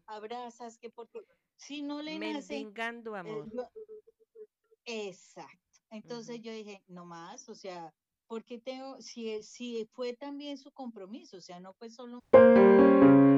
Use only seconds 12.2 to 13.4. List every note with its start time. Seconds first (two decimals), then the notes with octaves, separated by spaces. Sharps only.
12.33 A#3 C5
12.56 G3
12.79 C#4
13.02 C#3